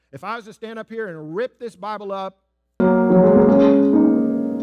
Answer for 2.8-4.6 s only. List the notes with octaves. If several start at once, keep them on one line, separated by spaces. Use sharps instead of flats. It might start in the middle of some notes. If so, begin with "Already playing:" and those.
Already playing: F#3 A#3
F#3
G#3
A#3
G#3 C#4
A#3 D#4